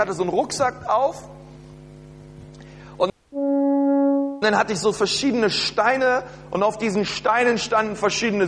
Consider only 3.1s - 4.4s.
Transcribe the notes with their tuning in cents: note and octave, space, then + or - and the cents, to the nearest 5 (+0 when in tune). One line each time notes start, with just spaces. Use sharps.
C#4 +10